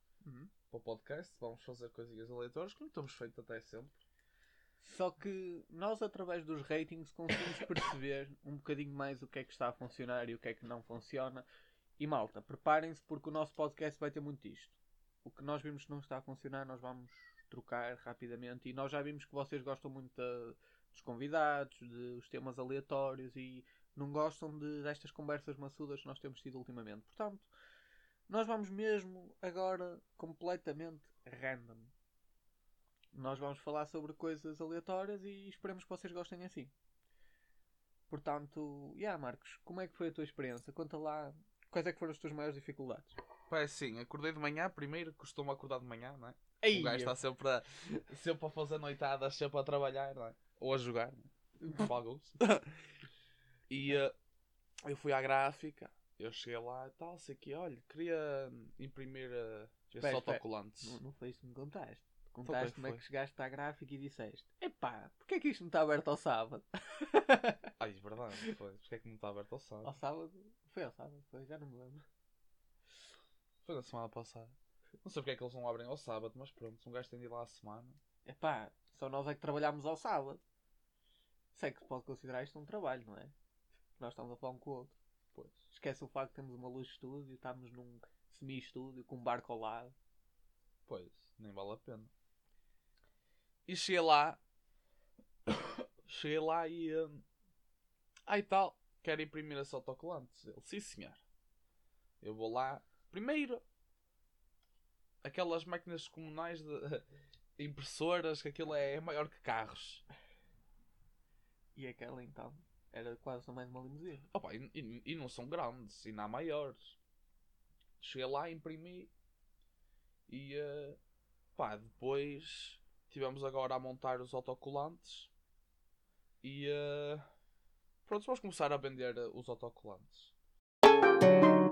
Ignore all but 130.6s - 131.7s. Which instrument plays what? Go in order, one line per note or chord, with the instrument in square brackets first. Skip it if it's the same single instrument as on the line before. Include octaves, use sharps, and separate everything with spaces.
[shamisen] C#3 A4 [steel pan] G#5
[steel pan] F4 G4 G5
[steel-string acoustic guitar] D3 F#3
[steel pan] D#4 C6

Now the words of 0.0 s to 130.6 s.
Uhum. para o podcast. Vamos fazer coisinhas aleatórias, como temos feito até sempre. Só que nós, através dos ratings, conseguimos perceber um bocadinho mais o que é que está a funcionar e o que é que não funciona. E malta, preparem-se porque o nosso podcast vai ter muito disto. O que nós vimos que não está a funcionar, nós vamos trocar rapidamente. E nós já vimos que vocês gostam muito da- dos convidados, dos temas aleatórios e não gostam de, destas conversas maçudas que nós temos tido ultimamente. Portanto, nós vamos mesmo agora completamente random. Nós vamos falar sobre coisas aleatórias e esperemos que vocês gostem assim. Portanto, yeah, Marcos, como é que foi a tua experiência? Conta lá quais é que foram as tuas maiores dificuldades. Pá, é assim, acordei de manhã, primeiro, costumo acordar de manhã, não é? Ei, O gajo está sempre a, sempre a fazer noitadas, sempre a trabalhar, não é? Ou a jogar, não é? Para alguns. E eh, eu fui à gráfica, eu cheguei lá e tal, sei que, olha, queria imprimir uh, esses Espera, espera. autocolantes. Não, não foi isso que me contaste. Contaste como é que chegaste à gráfica e disseste: Epá, porquê é que isto não está aberto ao sábado? Ai, é verdade, foi. Porque é que não está aberto ao sábado? Ao sábado? Foi ao sábado, foi, já não me lembro. Foi na semana passada. Não sei porque é que eles não abrem ao sábado, mas pronto, um gajo tem de ir lá à semana. Epá, só nós é que trabalhámos ao sábado. Sei que se pode considerar isto um trabalho, não é? Nós estamos a falar um com o outro. Pois. Esquece o facto de termos uma luz de estúdio, estamos num semi-estúdio com um barco ao lado. Pois, nem vale a pena. E cheguei lá. cheguei lá e. Ah, e tal. Quero imprimir esses autocolantes. Ele, sim senhor. Eu vou lá. Primeiro. Aquelas máquinas comunais de impressoras, que aquilo é maior que carros. E aquela então era quase também de uma limusine. Opa, e, e- e não são grandes, e não há maiores. Cheguei lá, imprimi e eh, pá, depois tivemos agora a montar os autocolantes e eh, pronto, vamos começar a vender eh, os autocolantes.